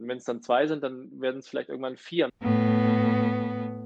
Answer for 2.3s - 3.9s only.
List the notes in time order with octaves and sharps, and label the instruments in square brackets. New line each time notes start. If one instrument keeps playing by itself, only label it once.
[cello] A2 B3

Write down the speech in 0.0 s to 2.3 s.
Und wenn es dann zwei sind, dann werden es vielleicht irgendwann vier.